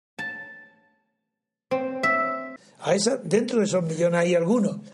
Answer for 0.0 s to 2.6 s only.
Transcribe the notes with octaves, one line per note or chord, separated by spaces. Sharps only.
A5
C4
E5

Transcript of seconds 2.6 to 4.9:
A esa, dentro de esos millones hay algunos